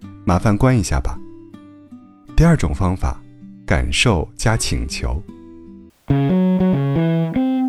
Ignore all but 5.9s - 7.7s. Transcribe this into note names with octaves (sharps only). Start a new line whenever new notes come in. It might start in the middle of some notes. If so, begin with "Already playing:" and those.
C#3
F#3
F#3
C#3
E3
C4